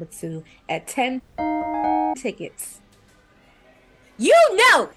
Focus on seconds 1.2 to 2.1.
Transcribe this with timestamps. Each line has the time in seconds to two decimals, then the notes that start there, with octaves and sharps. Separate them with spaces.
1.38 D#4 F5
1.61 D#4
1.74 G#5
1.84 D#4 F#5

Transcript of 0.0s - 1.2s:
two at 10